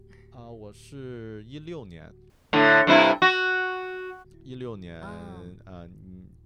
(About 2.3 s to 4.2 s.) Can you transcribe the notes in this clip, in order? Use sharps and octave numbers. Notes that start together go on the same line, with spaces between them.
A2 D3
G2 C3 E4
F#4